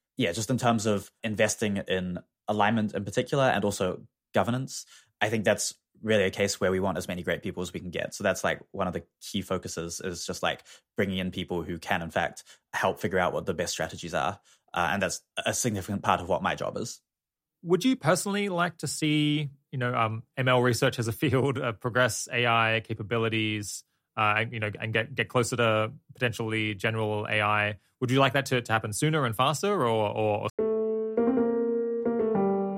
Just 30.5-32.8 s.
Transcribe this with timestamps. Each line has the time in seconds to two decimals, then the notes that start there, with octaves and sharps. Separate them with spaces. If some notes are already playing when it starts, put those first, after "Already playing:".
30.59 A3
31.17 A#3
31.27 C4
31.37 A#3
32.05 A#3
32.19 A3
32.35 G3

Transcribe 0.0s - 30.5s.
yeah, just in terms of investing in alignment in particular and also governance, I think that's really a case where we want as many great people as we can get. So that's like one of the key focuses is just like bringing in people who can in fact help figure out what the best strategies are. Uh, and that's a significant part of what my job is. Would you personally like to see, you know, um, ML research as a field uh, progress AI capabilities, uh, and, you know, and get get closer to potentially general AI? Would you like that to, to happen sooner and faster, or, or, or